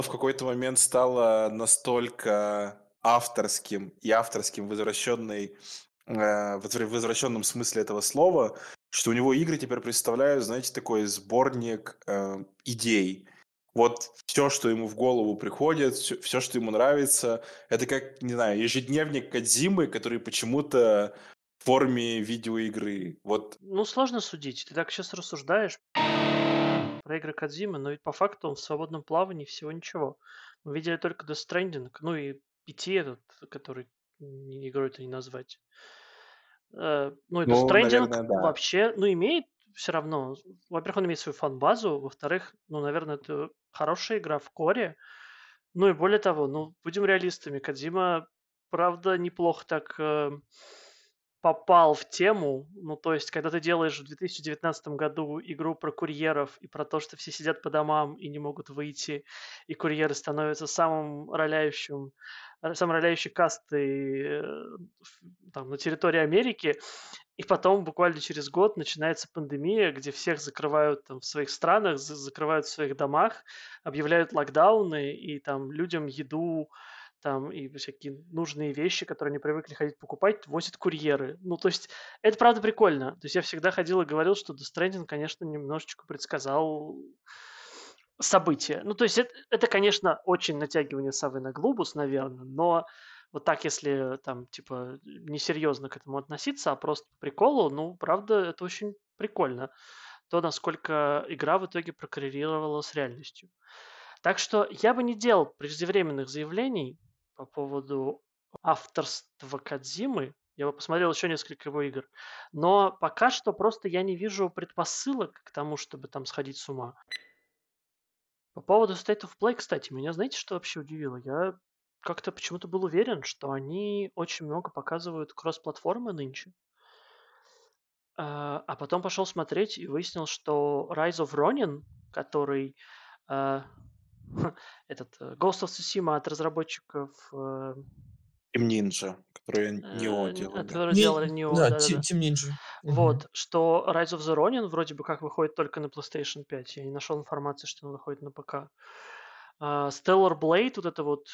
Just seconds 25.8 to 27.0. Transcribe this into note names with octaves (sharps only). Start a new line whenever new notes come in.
A2 D3 D4 E4 D#5 A#5